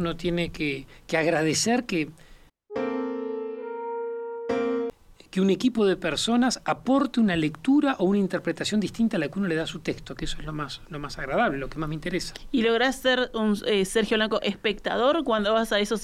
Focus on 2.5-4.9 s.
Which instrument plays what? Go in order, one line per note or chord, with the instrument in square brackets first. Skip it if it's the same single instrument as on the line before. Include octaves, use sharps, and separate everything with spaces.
[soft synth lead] G#4
[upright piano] A#3 C4 [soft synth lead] A4
[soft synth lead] B4
A#4
[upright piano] A#3 C4